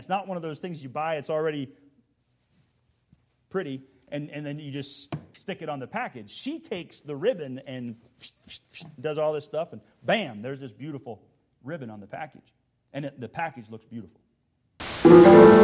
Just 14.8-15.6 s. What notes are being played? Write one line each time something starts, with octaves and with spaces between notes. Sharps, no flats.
E3
F3
G3
A3